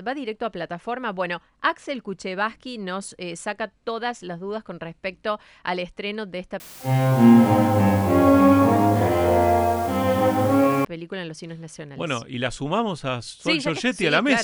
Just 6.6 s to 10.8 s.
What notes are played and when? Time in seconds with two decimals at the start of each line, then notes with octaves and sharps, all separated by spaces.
6.85 C3 C4
7.15 A#2
7.45 G#2
7.75 G2
8.04 F2 C#4
8.35 G2
8.64 G#2 A#3
8.95 F2 C4
9.25 A#3
9.85 G2 C4
10.15 G#2
10.45 C#3 C#4